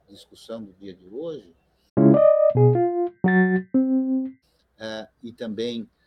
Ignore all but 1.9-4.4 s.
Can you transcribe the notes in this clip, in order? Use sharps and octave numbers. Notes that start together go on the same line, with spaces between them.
C#3 G#3 C#4 E4 F4
D5 D#5
B2 G#4
F4
F#3 F#4 A6
C4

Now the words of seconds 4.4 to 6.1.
é, e também